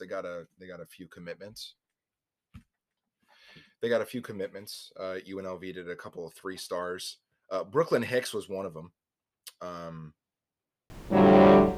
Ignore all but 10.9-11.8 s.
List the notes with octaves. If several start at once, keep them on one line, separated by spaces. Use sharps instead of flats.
F2 A2 D3 F#3 G3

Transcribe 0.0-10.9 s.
They got a. They got a few commitments. They got a few commitments. Uh, UNLV did a couple of three stars. Uh, Brooklyn Hicks was one of them. Um,